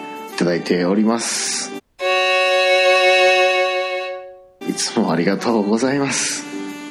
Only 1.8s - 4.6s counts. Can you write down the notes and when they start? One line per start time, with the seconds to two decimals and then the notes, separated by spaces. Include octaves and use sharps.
2.01 F#4 C#5